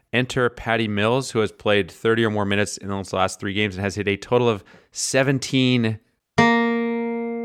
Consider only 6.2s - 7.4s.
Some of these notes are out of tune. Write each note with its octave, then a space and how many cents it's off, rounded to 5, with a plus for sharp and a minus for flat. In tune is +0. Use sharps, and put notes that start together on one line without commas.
A#3 +0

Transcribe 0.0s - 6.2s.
Enter Patty Mills, who has played 30 or more minutes in those last three games and has hit a total of 17